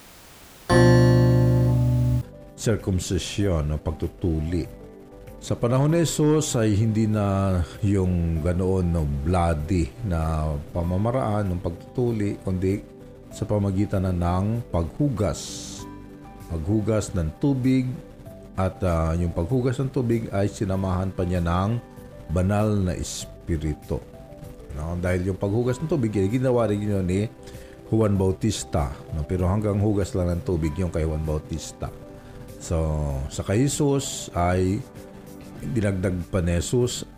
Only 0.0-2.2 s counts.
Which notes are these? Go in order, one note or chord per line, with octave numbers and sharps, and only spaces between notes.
C#2 B2 F3 D4